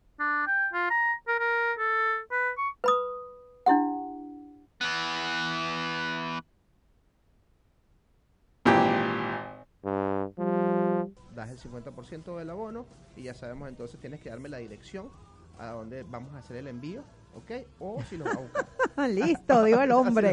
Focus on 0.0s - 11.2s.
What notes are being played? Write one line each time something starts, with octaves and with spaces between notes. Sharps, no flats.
D4
G5
F4
A#5
A#4
A#4
A4
B4
C#6
B4 B5 D#6
D4 E4 G4 F#5
E3 B3
G#1 A#2 E3 G4 G5
G2
F3 G3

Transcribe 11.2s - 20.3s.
das el 50% del abono y ya sabemos entonces tienes que darme la dirección a donde vamos a hacer el envío, ¿ok? O si los va a buscar. Listo, digo el hombre.